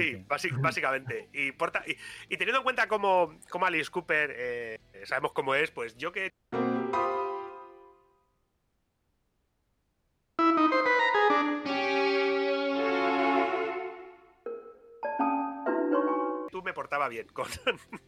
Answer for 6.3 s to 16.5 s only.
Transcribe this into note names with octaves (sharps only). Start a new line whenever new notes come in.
B2 A#3 C4
G4
F4 G4 C5 B5 C6 D#6
E4
D#4
C5
B4
A#5
G#4
D4
C#4 G4
F4 F#4 A4
A#4
D5 A5
C#4 F5 G#5 A5 D#6
D4 E4 F#4 A4 B4 E5
D#4 B4 C#5 G#5 C6 C#6
F#4 G#5 C#6